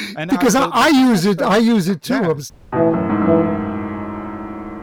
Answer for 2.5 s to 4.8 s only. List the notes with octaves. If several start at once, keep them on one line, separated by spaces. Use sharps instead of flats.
B2
A2 E3
F#2
G#2
F#2 E3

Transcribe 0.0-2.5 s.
And because I, I, use it. I use it too.